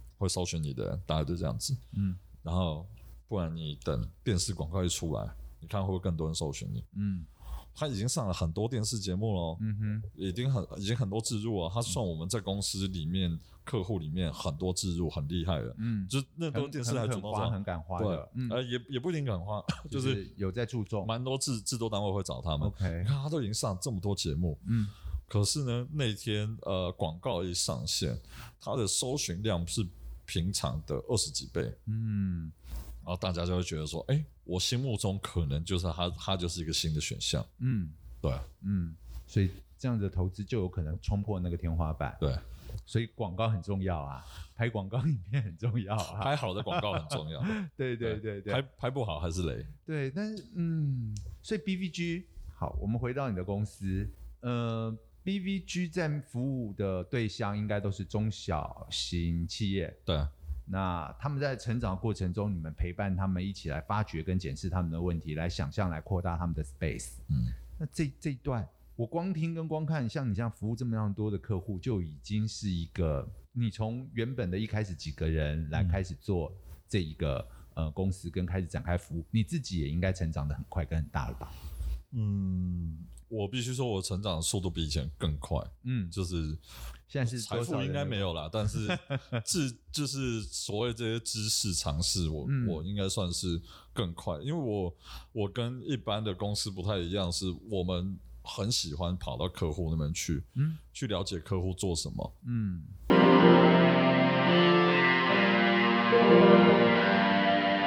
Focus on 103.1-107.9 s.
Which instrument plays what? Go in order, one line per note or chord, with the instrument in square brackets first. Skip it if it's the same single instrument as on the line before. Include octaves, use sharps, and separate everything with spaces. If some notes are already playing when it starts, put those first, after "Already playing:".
Already playing: [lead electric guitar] C3 [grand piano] F3 G3 A#3 C4 D4
[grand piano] G3 C4
F3 A#3
F3
G3
[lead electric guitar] D3 [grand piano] F3
[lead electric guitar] C3
[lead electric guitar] A#2 [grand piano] G3
[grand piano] A#3
G3
F3 A#3
G3
G3
[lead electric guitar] G2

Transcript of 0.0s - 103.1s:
会搜寻你的人，大概就这样子，嗯。然后，不然你等电视广告一出来，你看会不会更多人搜寻你？嗯，他已经上了很多电视节目了，嗯哼，已经很已经很多置入了。他算我们在公司里面、嗯、客户里面很多置入很厉害的，嗯，就那多电视台主动花很敢花的，对，嗯、呃，也也不一定敢花，就是、就是、有在注重，蛮多制制作单位会找他们。OK，你看他都已经上这么多节目，嗯，可是呢，那天呃广告一上线，他的搜寻量是平常的二十几倍，嗯。然后大家就会觉得说，哎，我心目中可能就是它，它就是一个新的选项。嗯，对，嗯，所以这样的投资就有可能冲破那个天花板。对，所以广告很重要啊，拍广告影片很重要啊， 拍好的广告很重要。对对对对，拍拍不好还是雷。对，但是嗯，所以 BVG 好，我们回到你的公司，呃，BVG 在服务的对象应该都是中小型企业。对。那他们在成长过程中，你们陪伴他们一起来发掘跟检视他们的问题，来想象来扩大他们的 space。嗯，那这这一段，我光听跟光看，像你这样服务这么样多的客户，就已经是一个你从原本的一开始几个人来开始做这一个、嗯、呃公司，跟开始展开服务，你自己也应该成长得很快跟很大了吧？嗯。我必须说，我成长的速度比以前更快。嗯，就是现在是财富应该没有啦，但是智就是所谓这些知识尝试，我、嗯、我应该算是更快，因为我我跟一般的公司不太一样，是我们很喜欢跑到客户那边去，嗯，去了解客户做什么，嗯，